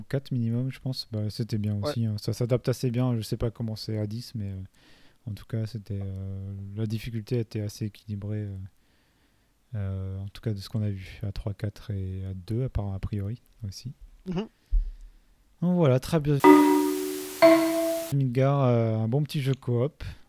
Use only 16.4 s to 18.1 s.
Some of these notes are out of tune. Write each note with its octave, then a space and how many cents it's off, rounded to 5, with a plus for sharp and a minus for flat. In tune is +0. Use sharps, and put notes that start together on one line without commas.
D4 +25 F#4 +20
E4 -20 E5 +10